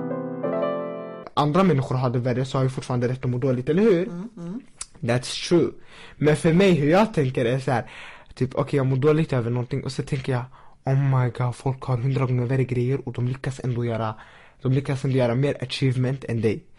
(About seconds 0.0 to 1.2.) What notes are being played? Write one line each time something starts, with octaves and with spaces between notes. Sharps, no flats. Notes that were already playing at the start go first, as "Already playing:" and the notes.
Already playing: C3 E3 B3
C5
C3 F3 A3 C4 D5
E5
D5